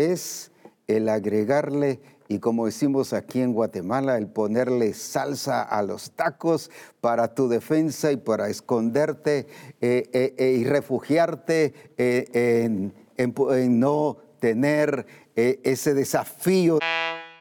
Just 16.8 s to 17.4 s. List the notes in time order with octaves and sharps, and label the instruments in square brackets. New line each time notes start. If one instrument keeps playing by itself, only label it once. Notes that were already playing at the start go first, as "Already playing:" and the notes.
Already playing: [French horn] E3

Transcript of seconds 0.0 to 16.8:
es el agregarle, y como decimos aquí en Guatemala, el ponerle salsa a los tacos para tu defensa y para esconderte eh, eh, eh, y refugiarte en, en no tener ese desafío